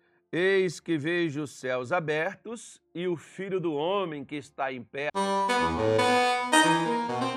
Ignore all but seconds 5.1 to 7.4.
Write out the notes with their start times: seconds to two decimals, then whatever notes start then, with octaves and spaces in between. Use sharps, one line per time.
5.15 G3
5.49 B3
5.61 E2
5.77 A2
5.98 B3
6.52 D#4
6.64 E3
6.85 A#3
7.08 B2
7.21 C4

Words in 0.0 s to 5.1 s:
eis que vejo os céus abertos e o filho do homem que está em pé